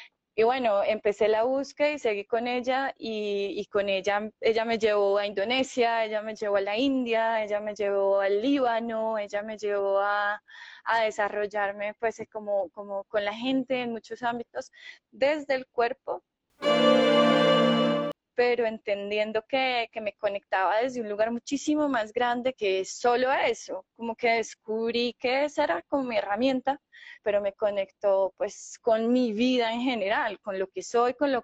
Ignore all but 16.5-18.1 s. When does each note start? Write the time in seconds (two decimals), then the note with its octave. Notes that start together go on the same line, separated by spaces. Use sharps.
16.63 E3 A#3 D4 C5 D5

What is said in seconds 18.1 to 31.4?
pero entendiendo que, que, me conectaba desde un lugar muchísimo más grande que solo eso, como que descubrí que esa era como mi herramienta, pero me conectó pues con mi vida en general, con lo que soy, con lo